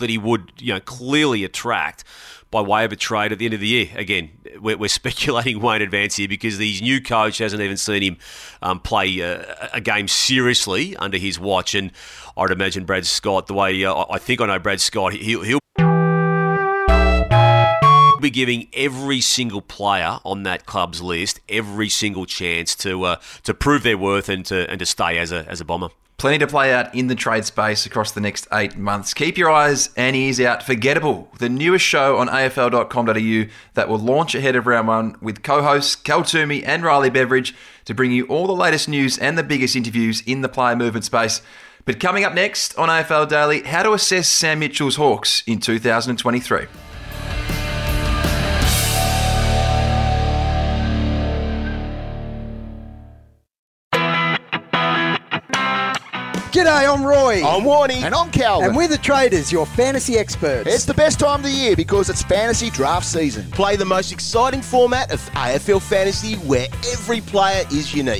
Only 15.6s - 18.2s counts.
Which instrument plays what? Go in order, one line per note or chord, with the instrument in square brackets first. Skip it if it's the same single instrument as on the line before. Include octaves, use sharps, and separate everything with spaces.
[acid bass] E3 [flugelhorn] G4
[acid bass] B1 [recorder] E5
[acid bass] A#2 [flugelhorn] E5 [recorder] G#5
[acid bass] D3 [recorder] C#6